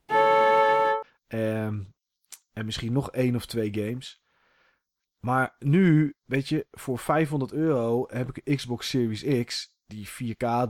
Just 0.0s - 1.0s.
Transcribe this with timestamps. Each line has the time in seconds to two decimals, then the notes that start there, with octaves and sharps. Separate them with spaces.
0.11 A4 C#5